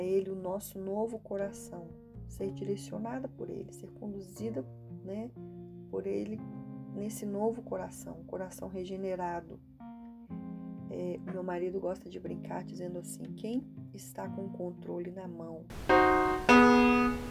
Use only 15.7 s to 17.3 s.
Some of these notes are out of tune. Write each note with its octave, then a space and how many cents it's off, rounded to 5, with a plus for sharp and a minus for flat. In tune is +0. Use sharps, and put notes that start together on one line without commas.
D#4 +0 F#4 +0 C5 +10
B3 -15 G#4 +0